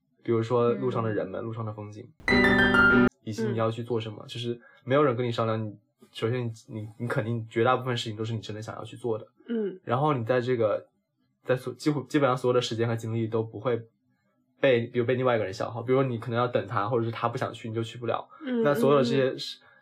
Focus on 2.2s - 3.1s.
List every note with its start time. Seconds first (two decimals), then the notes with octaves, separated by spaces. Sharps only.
2.28 B2 G3 B6
2.44 A6
2.59 G6
2.74 F6
2.90 B2 G3